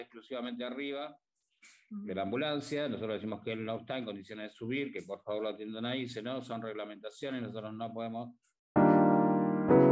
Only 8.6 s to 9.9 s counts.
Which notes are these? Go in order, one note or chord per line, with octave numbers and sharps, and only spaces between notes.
D#3 G3 A#3 D4 F4
C#3 F#3 B3 E4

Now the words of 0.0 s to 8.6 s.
exclusivamente arriba de la ambulancia, nosotros decimos que él no está en condiciones de subir, que por favor lo atiendan ahí, dice no, son reglamentaciones, nosotros no podemos,